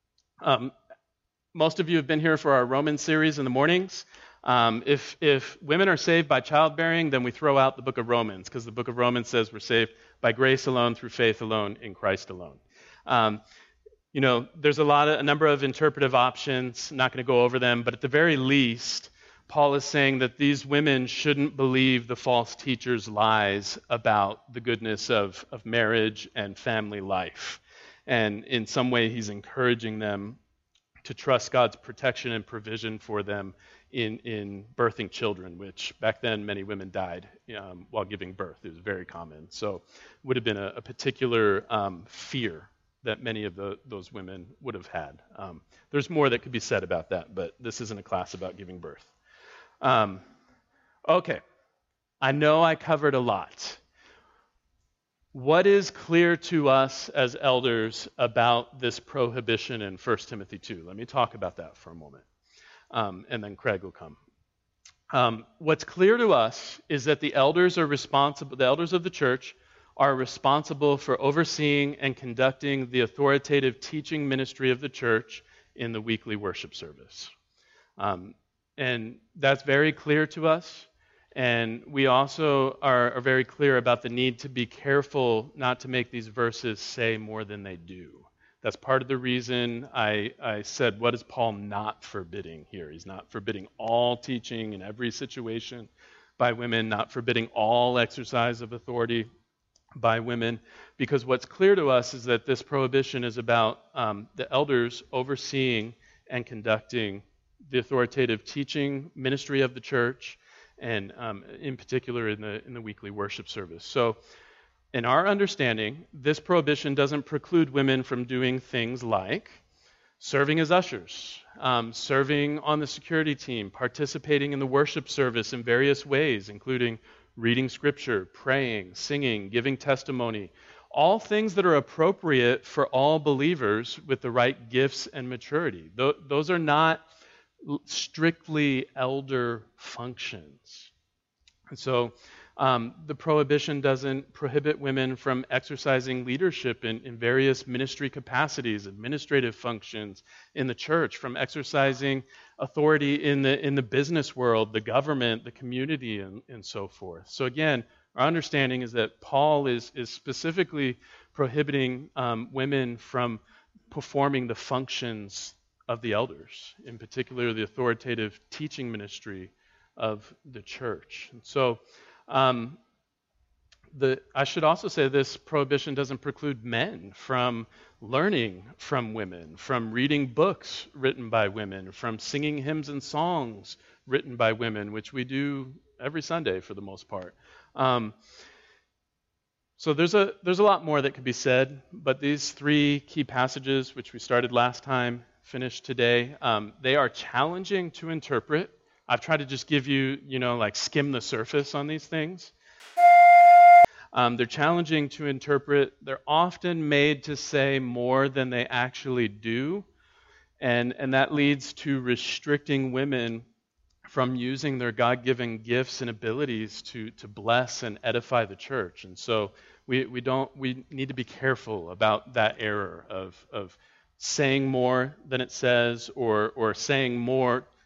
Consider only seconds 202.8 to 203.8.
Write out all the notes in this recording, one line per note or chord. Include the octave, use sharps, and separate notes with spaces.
F5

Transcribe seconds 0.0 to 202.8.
Um, most of you have been here for our Roman series in the mornings. Um, if, if women are saved by childbearing, then we throw out the book of Romans because the book of Romans says we're saved by grace alone, through faith alone, in Christ alone. Um, you know, there's a lot of a number of interpretive options. I'm not going to go over them, but at the very least, Paul is saying that these women shouldn't believe the false teachers' lies about the goodness of, of marriage and family life. And in some way, he's encouraging them to trust God's protection and provision for them in, in birthing children, which back then many women died um, while giving birth. It was very common. So, would have been a, a particular um, fear that many of the, those women would have had. Um, there's more that could be said about that, but this isn't a class about giving birth. Um, okay, I know I covered a lot. What is clear to us as elders about this prohibition in 1 Timothy 2? Let me talk about that for a moment, um, and then Craig will come. Um, what's clear to us is that the elders are responsible, the elders of the church are responsible for overseeing and conducting the authoritative teaching ministry of the church in the weekly worship service. Um, and that's very clear to us. And we also are, are, very clear about the need to be careful not to make these verses say more than they do. That's part of the reason I, I said, what is Paul not forbidding here? He's not forbidding all teaching in every situation by women, not forbidding all exercise of authority by women, because what's clear to us is that this prohibition is about um, the elders overseeing and conducting the authoritative teaching ministry of the church, and um, in particular in the in the weekly worship service. So, in our understanding, this prohibition doesn't preclude women from doing things like serving as ushers, um, serving on the security team, participating in the worship service in various ways, including reading scripture, praying, singing, giving testimony, all things that are appropriate for all believers with the right gifts and maturity. Those are not strictly elder functions. And so um, the prohibition doesn't prohibit women from exercising leadership in, in, various ministry capacities, administrative functions in the church, from exercising authority in the, in the business world, the government, the community, and, and so forth. So, again, our understanding is that Paul is, is specifically prohibiting um, women from performing the functions of the elders, in particular the authoritative teaching ministry of the church. And so, um, the, I should also say this prohibition doesn't preclude men from learning from women, from reading books written by women, from singing hymns and songs written by women, which we do every Sunday for the most part. Um, so there's a there's a lot more that could be said, but these three key passages, which we started last time, finished today, um, they are challenging to interpret. I've tried to just give you, you know, like skim the surface on these things.